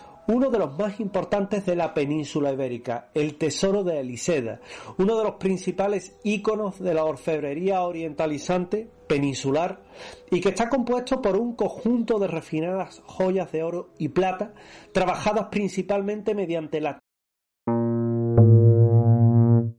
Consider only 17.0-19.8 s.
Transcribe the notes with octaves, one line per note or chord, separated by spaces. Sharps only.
A#2
A2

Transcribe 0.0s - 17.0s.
Uno de los más importantes de la península ibérica, el Tesoro de Eliseda, uno de los principales íconos de la orfebrería orientalizante peninsular y que está compuesto por un conjunto de refinadas joyas de oro y plata trabajadas principalmente mediante la